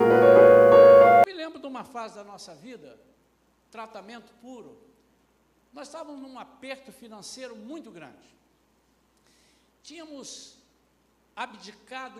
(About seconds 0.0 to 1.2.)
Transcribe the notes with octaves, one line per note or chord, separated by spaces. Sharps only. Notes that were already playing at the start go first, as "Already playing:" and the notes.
Already playing: A#2 G#3 B3 F4 F#4 G#4 A#4
B4
C#5
G#4 B4
A#4 C#5
C#5 F5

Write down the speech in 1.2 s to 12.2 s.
me lembro de uma fase da nossa vida, tratamento puro. Nós estávamos num aperto financeiro muito grande. Tínhamos abdicado